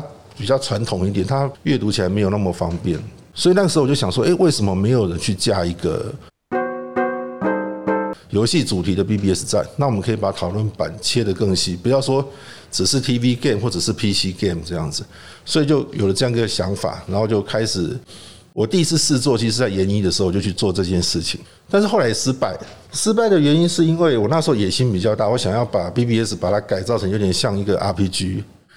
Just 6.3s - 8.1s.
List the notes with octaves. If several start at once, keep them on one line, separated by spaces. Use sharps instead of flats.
B3 F#4 C5
B3 F#4 C5
G3 D#4 A4 C5
G3 D#4 A4 C5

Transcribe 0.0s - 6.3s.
它比较传统一点，它阅读起来没有那么方便。所以那个时候我就想说，诶，为什么没有人去架一个